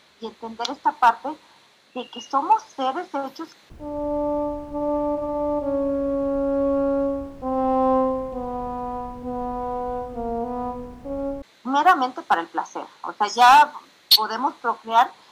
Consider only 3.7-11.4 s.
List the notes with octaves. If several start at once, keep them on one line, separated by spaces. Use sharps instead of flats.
D4
D4
D4
C#4
C4
B3
B3
A#3
B3
C#4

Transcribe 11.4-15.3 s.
meramente para el placer. O sea, ya podemos procrear,